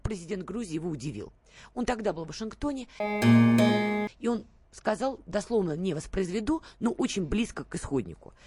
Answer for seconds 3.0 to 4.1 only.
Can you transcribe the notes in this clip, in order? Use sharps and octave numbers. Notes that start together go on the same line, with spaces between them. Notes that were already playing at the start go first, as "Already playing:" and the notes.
Already playing: G#3
A#2
G#3